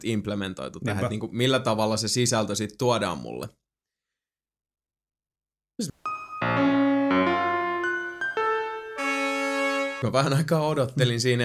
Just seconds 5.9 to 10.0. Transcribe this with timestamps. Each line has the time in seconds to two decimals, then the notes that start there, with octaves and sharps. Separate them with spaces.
6.06 D#6
6.42 A#1
6.57 C#4
7.10 F#2
7.27 F4
7.84 F#6
8.21 G6
8.37 A4
8.97 C#4 A4 C#5